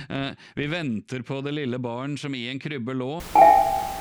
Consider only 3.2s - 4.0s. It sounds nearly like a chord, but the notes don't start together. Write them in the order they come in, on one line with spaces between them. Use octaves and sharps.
G#5 G5 E5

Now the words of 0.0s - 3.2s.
eh, vi venter på det lille barn som i en krybbe lå.